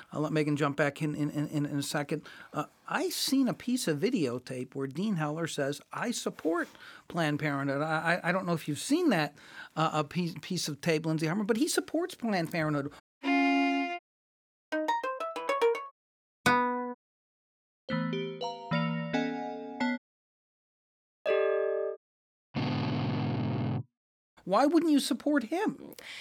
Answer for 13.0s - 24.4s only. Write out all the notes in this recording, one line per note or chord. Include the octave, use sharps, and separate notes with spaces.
C#4 F4
D#4
A#5
C5
E5
E3
C#5
A#4
C#5
B3
E3 A3 B3 C5
G4
B4 F5 A#5
E3 A#3 D5 A#6 C#7 F7
B3 C#4 A4 D#5 F#5 G#5
B3 C#5 A5 C7
G4 A4 D5 D#5
G#2 B2 D3